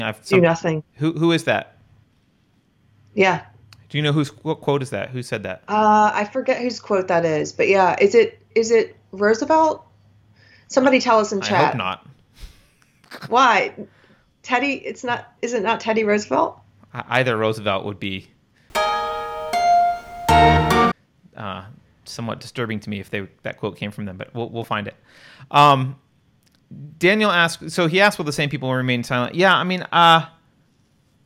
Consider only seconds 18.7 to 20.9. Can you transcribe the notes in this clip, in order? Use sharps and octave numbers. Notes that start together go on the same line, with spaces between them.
A#4 D#5 G#5
F5
D#2 F4 A4 A#4 A#5
F#3 A#3 D6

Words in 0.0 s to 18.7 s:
I've some, do nothing. Who who is that? Yeah. Do you know whose what quote is that? Who said that? Uh, I forget whose quote that is, but yeah, is it is it Roosevelt? Somebody tell us in chat. I hope not. Why? Teddy? It's not. Is it not Teddy Roosevelt? Either Roosevelt would be